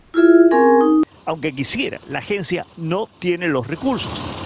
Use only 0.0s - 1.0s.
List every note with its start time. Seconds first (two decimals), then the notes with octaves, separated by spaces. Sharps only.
0.14 E4 F4 G#4 E5
0.51 C4 C#4 G#4 A#4 G#5
0.81 D#4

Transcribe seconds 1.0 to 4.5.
Aunque quisiera, la agencia no tiene los recursos.